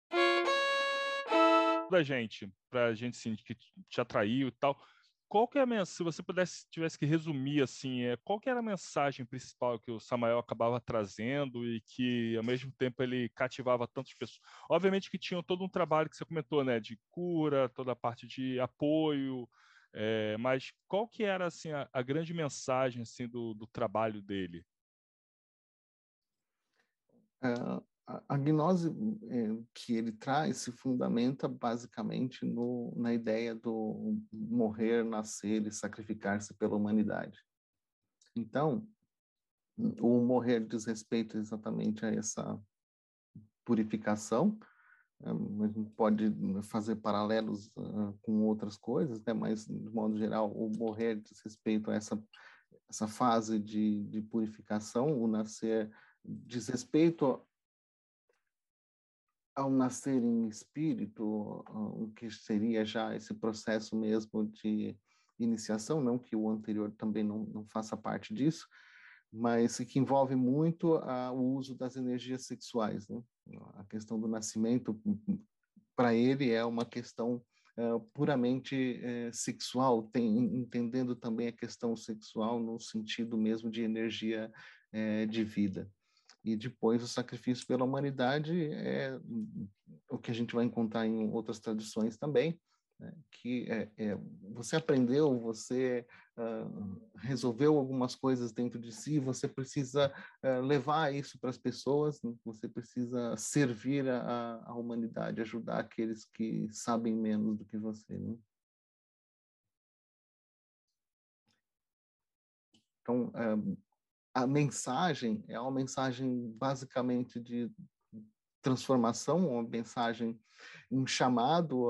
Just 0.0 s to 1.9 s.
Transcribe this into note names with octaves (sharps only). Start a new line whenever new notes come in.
F4 C#5
C#5
E4 A4